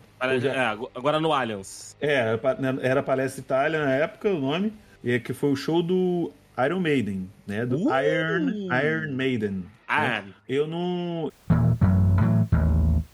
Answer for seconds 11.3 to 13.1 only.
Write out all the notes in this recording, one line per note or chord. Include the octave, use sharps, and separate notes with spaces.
D#1 A#2 E3
A1 F#2 F#3
A2 E3 F#3
A1 D#2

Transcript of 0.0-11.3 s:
Para- Ou já- é, agora no Allianz. é, era pa- era Palestra Itália na época, o nome, e que foi o show do Iron Maiden, né? Do Uh! Iron, Iron Maiden. Ah, né? Eu não.